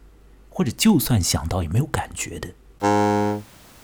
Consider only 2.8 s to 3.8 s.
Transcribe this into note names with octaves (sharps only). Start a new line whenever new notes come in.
G#2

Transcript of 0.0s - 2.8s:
或者就算想到也没有感觉的。